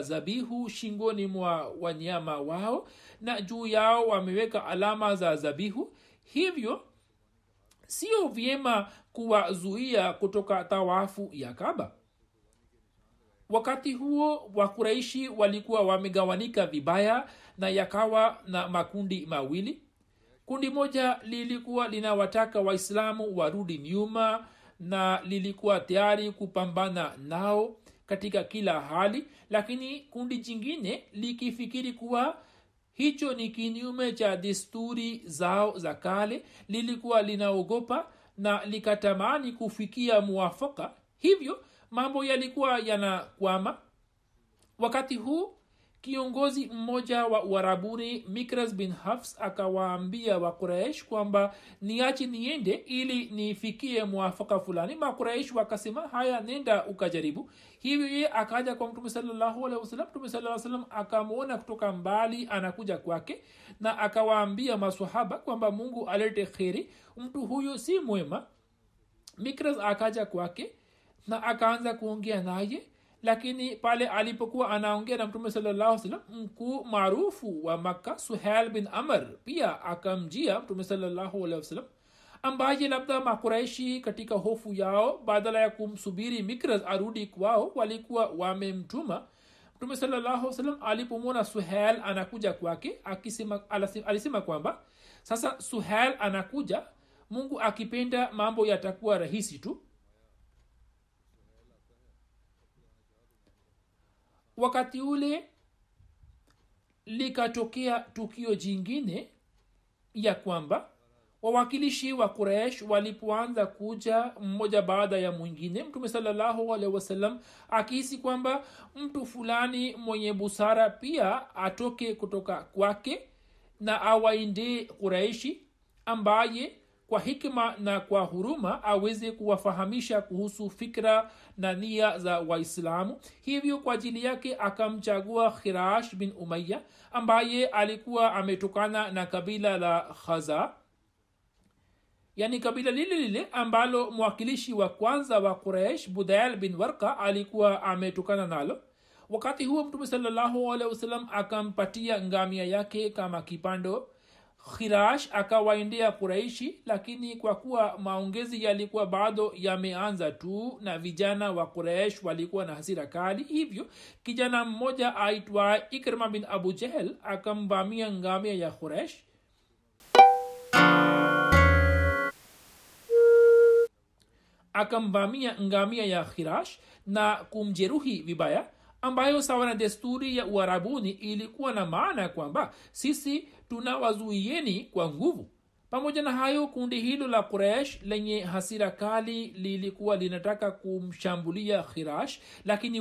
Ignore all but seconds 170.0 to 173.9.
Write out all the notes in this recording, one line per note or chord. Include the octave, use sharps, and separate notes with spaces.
B4 G5
D3 F3 B3 C#6 F6 F#6
E2 C#4 G#4 C#5 B6
A#4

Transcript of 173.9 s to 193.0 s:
akamvamia ngamia ya khirash na kumjeruhi vibaya ambayo sawa na desturi ya uharabuni ilikuwa na maana kwamba sisi tunawazuieni kwa nguvu pamoja na hayo kundi hilo la quraish lenye hasira kali lilikuwa linataka kumshambulia khirash lakini